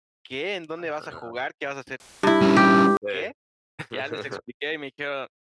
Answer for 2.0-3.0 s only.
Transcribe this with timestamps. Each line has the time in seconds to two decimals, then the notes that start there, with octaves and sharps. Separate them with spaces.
2.23 G2 E4
2.42 G3 C#4
2.56 G4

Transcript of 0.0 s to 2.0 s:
¿qué? ¿En dónde vas a jugar? ¿Qué vas a hacer?